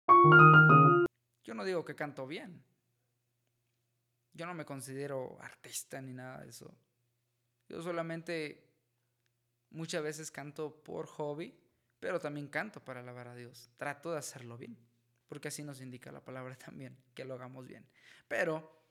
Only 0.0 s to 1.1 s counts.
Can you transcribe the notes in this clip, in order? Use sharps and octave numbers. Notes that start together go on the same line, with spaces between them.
F4 C#6
D#3
F6
D#3 D#6
D#3 F6
C#3 D#6
F4